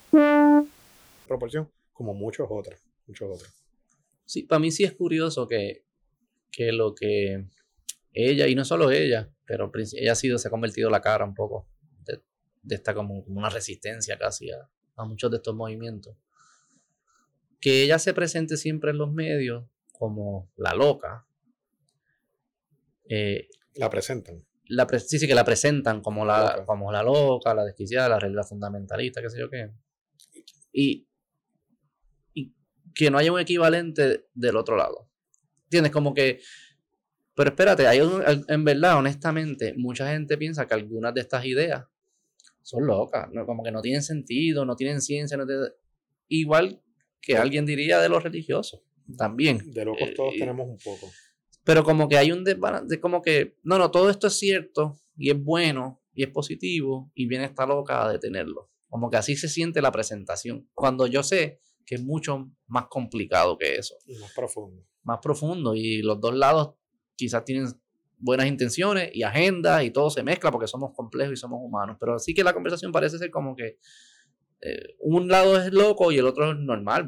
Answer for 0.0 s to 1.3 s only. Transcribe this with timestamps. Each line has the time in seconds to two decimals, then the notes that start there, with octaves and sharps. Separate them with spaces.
0.13 D#4
0.18 D4